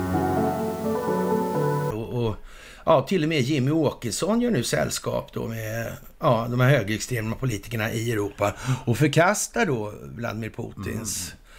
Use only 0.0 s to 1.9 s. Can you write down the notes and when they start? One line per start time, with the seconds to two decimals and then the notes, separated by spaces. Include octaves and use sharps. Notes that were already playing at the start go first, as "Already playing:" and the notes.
Already playing: C#2 F#2 G#5
0.13 E3 F#5
0.36 A3 E5
0.60 A3
0.84 A3 D5
0.95 B4
1.07 F#3 A4
1.19 A4
1.31 A3 A4
1.54 D3 B4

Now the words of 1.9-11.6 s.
Och, och ja, till och med Jimmy Åkesson gör nu sällskap då med ja, de här högerextrema politikerna i Europa och förkastar då Vladimir Putins